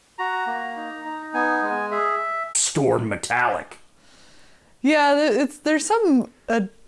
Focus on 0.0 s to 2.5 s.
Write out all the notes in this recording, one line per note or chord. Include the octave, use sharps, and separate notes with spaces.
F#4 A#5
A#3
D#4
D#4
B3 G#5
G#3
G#4 E5